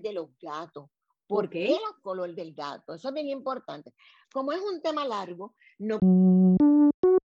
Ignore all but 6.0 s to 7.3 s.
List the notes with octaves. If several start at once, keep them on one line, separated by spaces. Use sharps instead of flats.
F#3
D4
F#4